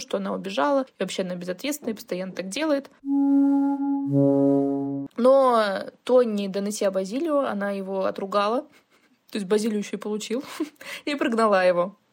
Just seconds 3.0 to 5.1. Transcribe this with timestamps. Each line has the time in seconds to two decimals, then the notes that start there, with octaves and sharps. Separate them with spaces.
3.04 C#4
4.06 C#3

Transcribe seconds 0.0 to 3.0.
что она убежала, и вообще она безответственная, и постоянно так делает.